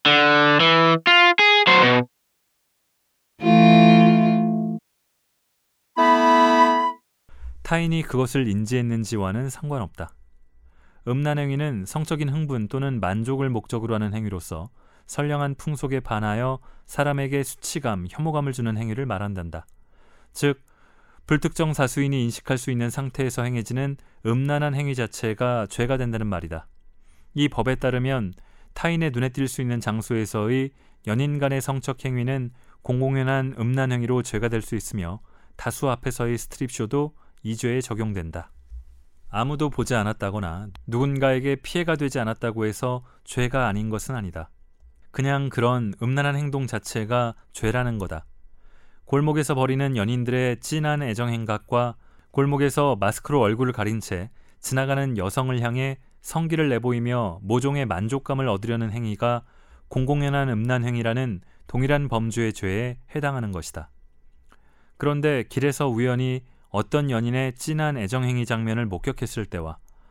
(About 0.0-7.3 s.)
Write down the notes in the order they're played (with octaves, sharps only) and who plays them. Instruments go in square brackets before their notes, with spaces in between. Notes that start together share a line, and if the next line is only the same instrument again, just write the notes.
[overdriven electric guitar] D3
E3
F4
G#4
F#3 C5
B2
[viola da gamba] E3 A3 F4
[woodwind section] A3 B3 E4 B5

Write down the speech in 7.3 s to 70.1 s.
타인이 그것을 인지했는지와는 상관없다. 음란 행위는 성적인 흥분 또는 만족을 목적으로 하는 행위로서 선량한 풍속에 반하여 사람에게 수치감, 혐오감을 주는 행위를 말한단다. 즉, 불특정 사수인이 인식할 수 있는 상태에서 행해지는 음란한 행위 자체가 죄가 된다는 말이다. 이 법에 따르면 타인의 눈에 띌 수 있는 장소에서의 연인 간의 성적 행위는 공공연한 음란 행위로 죄가 될 수 있으며 다수 앞에서의 스트립쇼도 이 죄에 적용된다. 아무도 보지 않았다거나 누군가에게 피해가 되지 않았다고 해서 죄가 아닌 것은 아니다. 그냥 그런 음란한 행동 자체가 죄라는 거다. 골목에서 벌이는 연인들의 진한 애정 행각과 골목에서 마스크로 얼굴을 가린 채 지나가는 여성을 향해 성기를 내보이며 모종의 만족감을 얻으려는 행위가 공공연한 음란 행위라는 동일한 범죄의 죄에 해당하는 것이다. 그런데 길에서 우연히 어떤 연인의 진한 애정행위 장면을 목격했을 때와